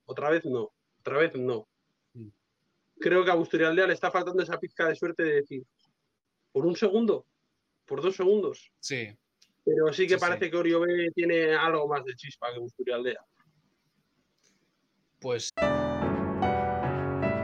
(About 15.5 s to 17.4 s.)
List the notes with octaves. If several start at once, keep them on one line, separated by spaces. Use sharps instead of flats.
E5
E1 E2 D3 D5
G1 F#2 E3 A3 C#4
E2 B2 G3 B3 F#5
F#1 F#2 C#3 F#3 C#4
A2 G3 E5